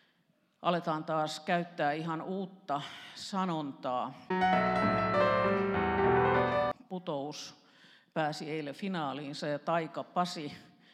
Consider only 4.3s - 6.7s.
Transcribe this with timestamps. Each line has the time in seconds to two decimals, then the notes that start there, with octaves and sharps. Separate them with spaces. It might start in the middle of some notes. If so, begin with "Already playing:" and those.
Already playing: F#3
4.41 F#5
4.53 B1 E5
4.76 E5
4.82 A2
4.98 E5
5.13 F#3 D5
5.20 C5
5.44 G3
5.74 E2
5.98 G4
6.04 B2 A4
6.16 B4
6.25 C5
6.34 B3 D5
6.52 D5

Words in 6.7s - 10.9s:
Putous pääsi eilen finaaliinsa ja Taika Pasi